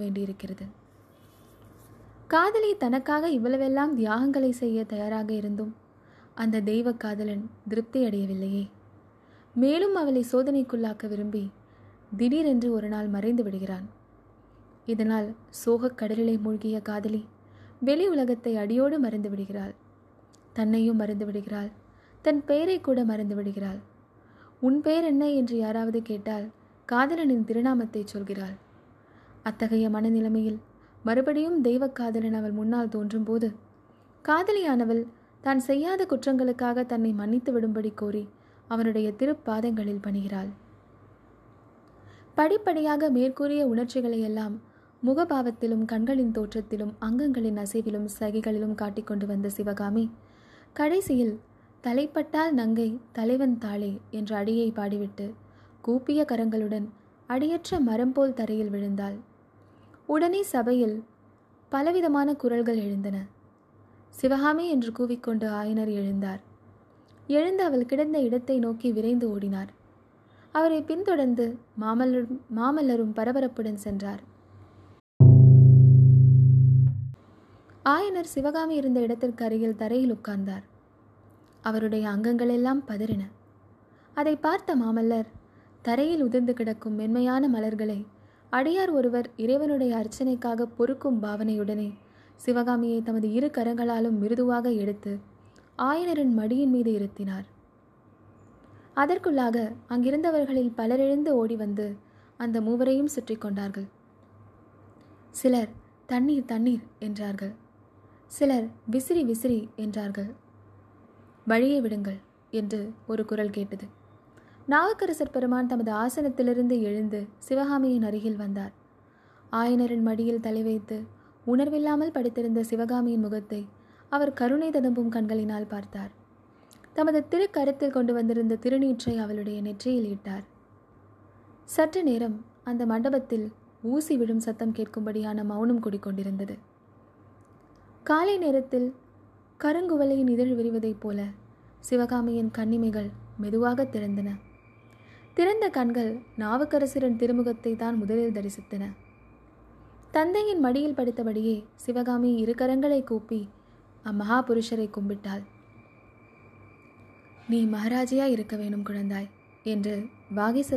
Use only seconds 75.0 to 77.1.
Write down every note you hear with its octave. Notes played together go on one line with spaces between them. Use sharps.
G#2 C3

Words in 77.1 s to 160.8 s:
ஆயனர் சிவகாமி இருந்த இடத்திற்கு அருகில் தரையில் உட்கார்ந்தார். அவருடைய அங்கங்களெல்லாம் பதறின. அதை பார்த்த மாமல்லர் தரையில் உதிர்ந்து கிடக்கும் மென்மையான மலர்களை அடியார் ஒருவர் இறைவனுடைய அர்ச்சனைக்காக பொறுக்கும் பாவனையுடனே சிவகாமியை தமது இரு கரங்களாலும் மிருதுவாக எடுத்து ஆயனரின் மடியின் மீது இருத்தினார். அதற்குள்ளாக அங்கிருந்தவர்களில் பலரெழுந்து ஓடி வந்து அந்த மூவரையும் சுற்றி கொண்டார்கள். சிலர் தண்ணீர் தண்ணீர் என்றார்கள். சிலர் விசிறி விசிறி என்றார்கள். வழியை விடுங்கள் என்று ஒரு குரல் கேட்டது. நாகக்கரசர் பெருமான் தமது ஆசனத்திலிருந்து எழுந்து சிவகாமியின் அருகில் வந்தார். ஆயனரின் மடியில் தலை வைத்து உணர்வில்லாமல் படுத்திருந்த சிவகாமியின் முகத்தை அவர் கருணை ததும்பும் கண்களினால் பார்த்தார். தமது திருக்கரத்தில் கொண்டு வந்திருந்த திருநீற்றை அவளுடைய நெற்றியில் இட்டார். சற்று நேரம் அந்த மண்டபத்தில் ஊசி விழும் சத்தம் கேட்கும்படியான மௌனம் குடிக்கொண்டிருந்தது. காலை நேரத்தில் கருங்குவலையின் இதழ் விரிவதைப் போல சிவகாமியின் கண்ணிமைகள் மெதுவாக திறந்தன. திறந்த கண்கள் நாவுக்கரசரின் திருமுகத்தை தான் முதலில் தரிசித்தன. தந்தையின் மடியில் படுத்தபடியே சிவகாமி இரு கரங்களை கூப்பி அம்மகாபுருஷரை கும்பிட்டாள். நீ மகாராஜியா இருக்க வேணும் குழந்தாய் என்று வாகீச